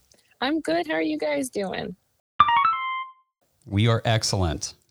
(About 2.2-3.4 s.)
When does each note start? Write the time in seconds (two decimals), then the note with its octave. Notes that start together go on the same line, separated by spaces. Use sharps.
2.40 D6
2.48 A#5
2.57 C#6
2.65 E6
2.73 C6